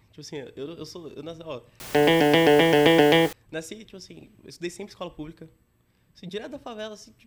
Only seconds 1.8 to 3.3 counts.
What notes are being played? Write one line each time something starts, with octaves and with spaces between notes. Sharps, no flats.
D3
E3
D3
E3
D3
E3
D3
E3
D3
E3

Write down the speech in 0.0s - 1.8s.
Tipo assim, eu, eu sou. Eu nasci, ó,